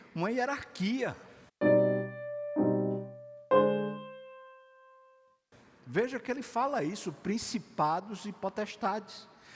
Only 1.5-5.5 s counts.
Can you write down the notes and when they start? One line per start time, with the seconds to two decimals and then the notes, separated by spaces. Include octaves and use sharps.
1.61 B2 G3 C4 D#4 D5
2.56 B2 G3 C4 D#4
3.51 D3 G#3 D4 C5